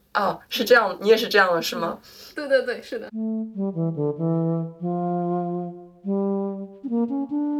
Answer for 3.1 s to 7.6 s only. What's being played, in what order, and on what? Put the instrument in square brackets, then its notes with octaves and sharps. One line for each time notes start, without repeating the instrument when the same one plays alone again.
[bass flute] A3
G3
E3
D3
E3
F3
G3
C#4
A#3
C#4
D4